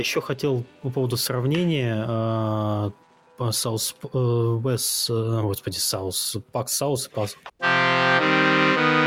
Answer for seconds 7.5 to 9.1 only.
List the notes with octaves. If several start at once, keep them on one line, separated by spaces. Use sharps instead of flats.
C3 F3 C4 G4
D#3 G3 C4
D#3 B3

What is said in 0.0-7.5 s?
А еще хотел по поводу сравнения. Э, South West, господи, South, Pax South,